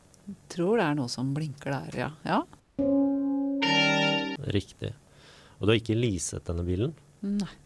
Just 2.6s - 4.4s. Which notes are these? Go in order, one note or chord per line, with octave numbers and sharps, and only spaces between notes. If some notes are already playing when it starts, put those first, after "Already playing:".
C#4 C5
D#3 G3 A#4 A5